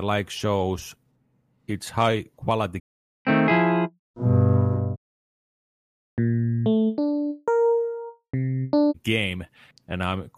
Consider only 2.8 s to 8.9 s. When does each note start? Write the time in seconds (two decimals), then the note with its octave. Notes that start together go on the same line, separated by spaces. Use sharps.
3.27 D#3 A3 C4
3.48 F3 E4 G#4
4.19 G2 B2
6.18 A#2
6.66 A3
6.98 D4
7.48 A#4
8.33 C3
8.73 D4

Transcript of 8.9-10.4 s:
game and I'm